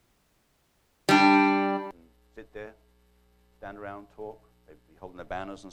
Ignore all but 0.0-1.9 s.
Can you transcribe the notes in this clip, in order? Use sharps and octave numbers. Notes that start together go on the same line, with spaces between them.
G3 D4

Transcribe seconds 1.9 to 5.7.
and sit there, stand around, talk. They'd be holding their banners and